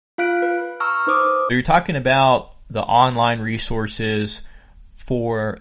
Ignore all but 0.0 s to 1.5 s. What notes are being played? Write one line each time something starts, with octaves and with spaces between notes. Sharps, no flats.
F4 F5 F#6 D7
B4
A#5 C#6 E6 F6
D#4 B4 C5 D6 D#6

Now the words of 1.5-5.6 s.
you're talking about the online resources for